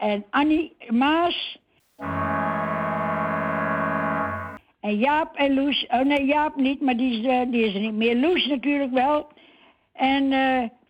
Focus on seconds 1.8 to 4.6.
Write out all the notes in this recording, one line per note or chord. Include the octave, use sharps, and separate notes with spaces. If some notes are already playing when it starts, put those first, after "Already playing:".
F#2 E3 G#3 A3 C#4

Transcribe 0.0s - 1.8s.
En Annie Maas.